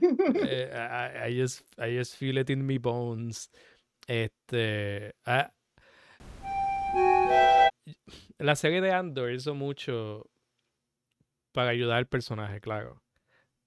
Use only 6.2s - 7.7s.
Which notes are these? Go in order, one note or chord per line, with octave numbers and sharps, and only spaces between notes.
G5
F#4 G5 G#5
B4 E5 G5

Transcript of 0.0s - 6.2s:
Eh, I, I just, I just feel it in my bones. Este, ah,